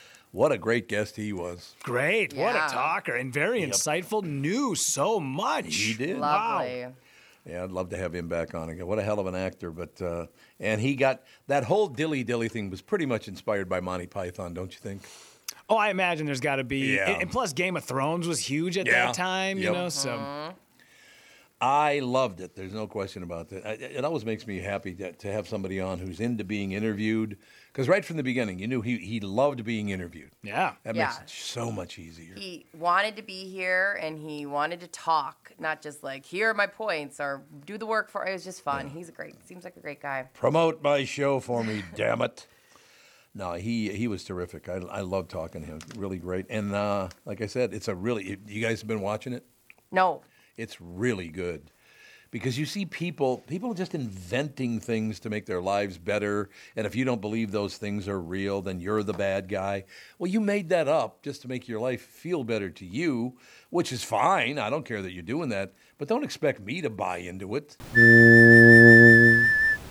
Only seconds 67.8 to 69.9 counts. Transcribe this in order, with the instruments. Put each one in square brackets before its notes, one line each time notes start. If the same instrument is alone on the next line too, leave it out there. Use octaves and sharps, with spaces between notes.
[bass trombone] A#2 [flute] A6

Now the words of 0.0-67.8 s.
What a great guest he was. Great. What a talker and very insightful. Knew so much. He did. Lovely. Yeah, I'd love to have him back on again. What a hell of an actor! But uh, and he got that whole dilly dilly thing was pretty much inspired by Monty Python, don't you think? Oh, I imagine there's got to be. Yeah. And, and plus, Game of Thrones was huge at Yeah. that time, you know. So I loved it. There's no question about that. I- It always makes me happy to, to have somebody on who's into being interviewed. Because right from the beginning, you knew he, he loved being interviewed. yeah. That Yeah. makes it so much easier. He wanted to be here and he wanted to talk, not just like, here are my points or do the work for it. was just fun. He's a great, seems like a great guy. Promote my show for me, damn it. No, he he was terrific. I, I love talking to him. Really great. And uh, like I said, it's a really. You guys have been watching it. No. It's really good because you see people people just inventing things to make their lives better. And if you don't believe those things are real, then you're the bad guy. Well, you made that up just to make your life feel better to you, which is fine. I don't care that you're doing that, but don't expect me to buy into it.